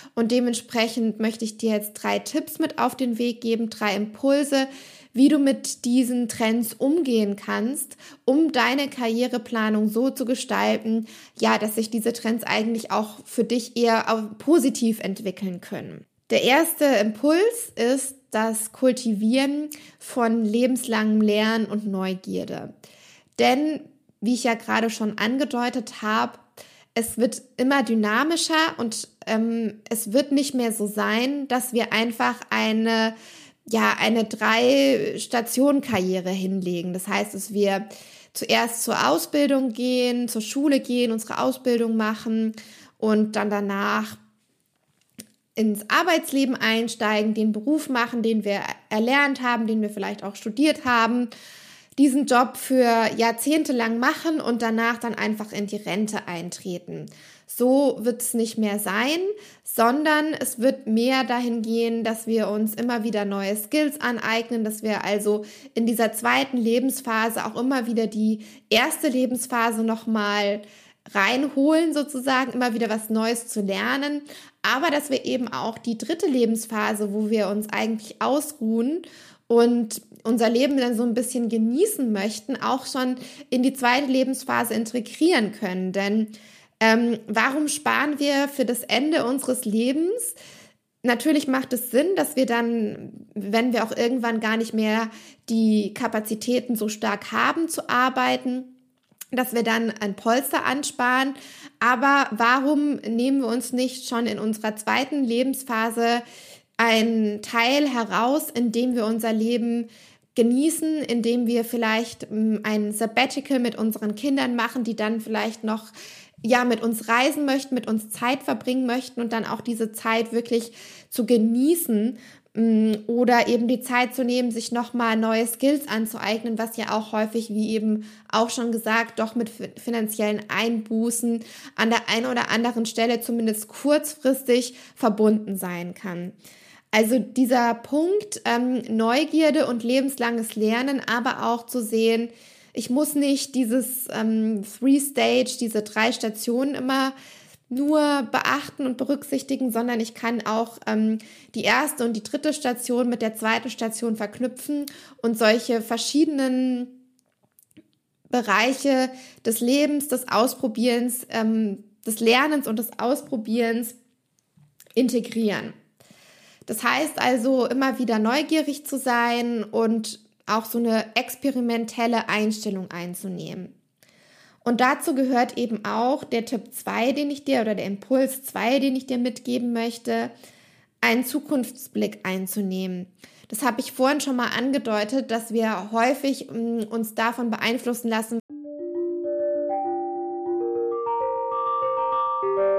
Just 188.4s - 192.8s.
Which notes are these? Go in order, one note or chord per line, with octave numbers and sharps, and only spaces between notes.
D4
D5
F4
F4
D4
D5
D5
D4
G5
F4
F4
F4
F4
F4
A#4
A#4
D6
A#5
C5
A#5
D6
D6
C5
A#5
D6
D6
G4
D5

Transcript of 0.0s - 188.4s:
und dementsprechend möchte ich dir jetzt drei Tipps mit auf den Weg geben, drei Impulse, wie du mit diesen Trends umgehen kannst, um deine Karriereplanung so zu gestalten, ja, dass sich diese Trends eigentlich auch für dich eher positiv entwickeln können. Der erste Impuls ist das Kultivieren von lebenslangem Lernen und Neugierde. Denn, wie ich ja gerade schon angedeutet habe, es wird immer dynamischer und ähm, es wird nicht mehr so sein, dass wir einfach eine ja, eine Drei-Station-Karriere hinlegen. Das heißt, dass wir zuerst zur Ausbildung gehen, zur Schule gehen, unsere Ausbildung machen und dann danach ins Arbeitsleben einsteigen, den Beruf machen, den wir erlernt haben, den wir vielleicht auch studiert haben, diesen Job für Jahrzehnte lang machen und danach dann einfach in die Rente eintreten. So wird es nicht mehr sein, sondern es wird mehr dahin gehen, dass wir uns immer wieder neue Skills aneignen, dass wir also in dieser zweiten Lebensphase auch immer wieder die erste Lebensphase nochmal reinholen, sozusagen, immer wieder was Neues zu lernen, aber dass wir eben auch die dritte Lebensphase, wo wir uns eigentlich ausruhen und unser Leben dann so ein bisschen genießen möchten, auch schon in die zweite Lebensphase integrieren können. Denn ähm, warum sparen wir für das Ende unseres Lebens? Natürlich macht es Sinn, dass wir dann, wenn wir auch irgendwann gar nicht mehr die Kapazitäten so stark haben zu arbeiten, dass wir dann ein Polster ansparen. Aber warum nehmen wir uns nicht schon in unserer zweiten Lebensphase einen Teil heraus, in dem wir unser Leben genießen, indem wir vielleicht mm, ein Sabbatical mit unseren Kindern machen, die dann vielleicht noch ja mit uns reisen möchten, mit uns Zeit verbringen möchten und dann auch diese Zeit wirklich zu genießen oder eben die Zeit zu nehmen, sich nochmal neue Skills anzueignen, was ja auch häufig, wie eben auch schon gesagt, doch mit finanziellen Einbußen an der einen oder anderen Stelle zumindest kurzfristig verbunden sein kann. Also dieser Punkt ähm, Neugierde und lebenslanges Lernen, aber auch zu sehen, ich muss nicht dieses ähm, Three-Stage, diese drei Stationen immer nur beachten und berücksichtigen, sondern ich kann auch ähm, die erste und die dritte Station mit der zweiten Station verknüpfen und solche verschiedenen Bereiche des Lebens, des Ausprobierens, ähm, des Lernens und des Ausprobierens integrieren. Das heißt also immer wieder neugierig zu sein und auch so eine experimentelle Einstellung einzunehmen. Und dazu gehört eben auch der Tipp 2, den ich dir oder der Impuls 2, den ich dir mitgeben möchte, einen Zukunftsblick einzunehmen. Das habe ich vorhin schon mal angedeutet, dass wir häufig mm, uns davon beeinflussen lassen,